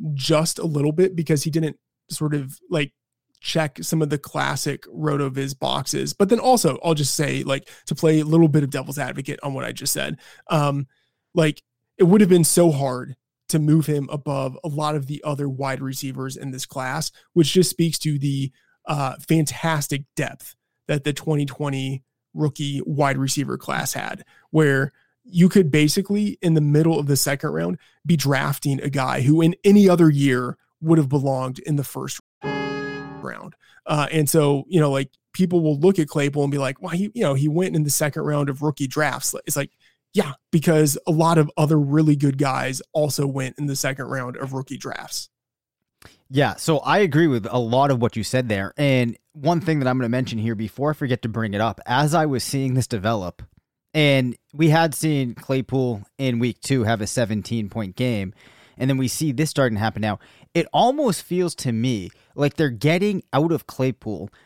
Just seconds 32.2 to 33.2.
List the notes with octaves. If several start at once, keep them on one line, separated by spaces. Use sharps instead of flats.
D#2 C#3 G3 G#4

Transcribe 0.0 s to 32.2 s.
just a little bit because he didn't sort of like check some of the classic rotoviz boxes. But then also i'll just say like to play a little bit of devil's advocate on what i just said um like it would have been so hard to move him above a lot of the other wide receivers in this class which just speaks to the uh fantastic depth that the 2020 rookie wide receiver class had where you could basically in the middle of the second round be drafting a guy who in any other year would have belonged in the first